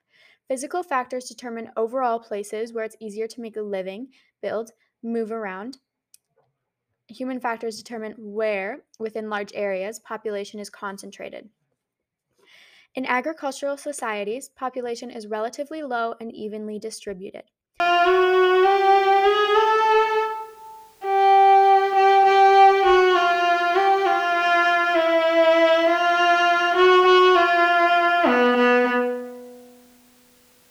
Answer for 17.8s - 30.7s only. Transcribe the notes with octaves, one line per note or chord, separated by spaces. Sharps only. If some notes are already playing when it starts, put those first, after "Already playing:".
Already playing: F4
F#4
G4
G#4
A4
G4
G4
G4
F#4
F4
G4
F4
E4
F4
F#4
F#4
F4
B3
B3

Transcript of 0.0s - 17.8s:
Physical factors determine overall places where it's easier to make a living, build, move around, human factors determine where, within large areas, population is concentrated. In agricultural societies, population is relatively low and evenly distributed.